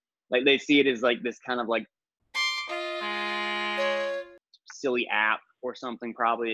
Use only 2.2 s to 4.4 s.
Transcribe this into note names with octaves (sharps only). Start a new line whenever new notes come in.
C6 D6
F4 D#5
G#3
C#5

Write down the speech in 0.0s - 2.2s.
like they see it as like this kind of like